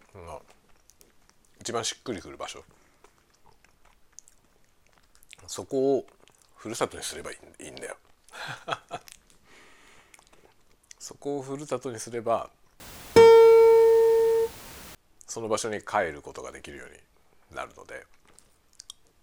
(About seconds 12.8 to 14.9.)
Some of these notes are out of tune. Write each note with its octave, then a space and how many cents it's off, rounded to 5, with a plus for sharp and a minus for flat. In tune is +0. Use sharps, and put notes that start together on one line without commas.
A#4 -45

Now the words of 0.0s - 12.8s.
うん、一番しっくりくる場所。そこをふるさとにすればいいんだよ。そこをふるさとにすれば